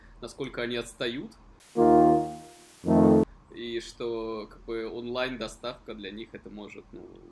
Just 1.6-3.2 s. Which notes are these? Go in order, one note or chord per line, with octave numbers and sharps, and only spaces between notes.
D#2 D#3 A#3 F4
F2 D#3 A3